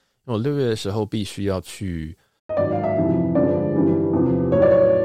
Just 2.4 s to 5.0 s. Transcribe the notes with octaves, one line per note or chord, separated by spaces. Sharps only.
D#5
G#2 D#3 F#3 D5
F5
E5
F2 C3 E3 G3
G2 D3 F3 G#3 D5
G2 E3 G3
E2 C3 F3
A2 F#3 C#5
D5
C#5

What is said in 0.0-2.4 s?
我六月的时候必须要去，